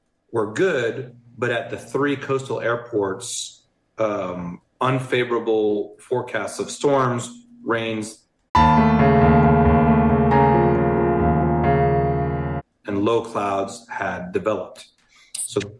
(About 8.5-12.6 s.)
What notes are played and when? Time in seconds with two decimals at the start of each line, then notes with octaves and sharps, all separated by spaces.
8.55 D#2 A5 B5
8.77 A3
8.99 C#3
9.21 D#2
9.43 C#3
9.65 D#2
9.87 A3
10.10 C#3
10.31 C#3 G#5 A#5
10.54 F3
10.75 C#3
10.98 F3
11.19 D#2
11.42 F3
11.64 C#3